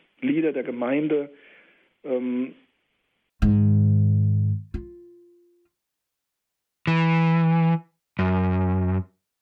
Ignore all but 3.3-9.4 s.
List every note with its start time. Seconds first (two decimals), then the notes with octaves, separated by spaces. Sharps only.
3.42 G#2 D#3
4.74 F4
6.87 E3
8.19 F#2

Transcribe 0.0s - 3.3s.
Lieder der Gemeinde, ähm,